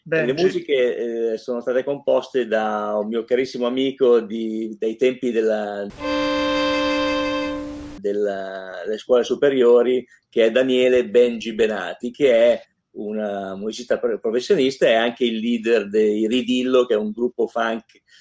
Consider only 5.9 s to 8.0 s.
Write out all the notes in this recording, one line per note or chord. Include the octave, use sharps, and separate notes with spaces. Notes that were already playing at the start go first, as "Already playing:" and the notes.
D4 C5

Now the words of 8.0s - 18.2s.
della, delle scuole superiori, che è Daniele Benji Benati, che è un musicista professionista e anche il leader dei Ridillo, che è un gruppo funk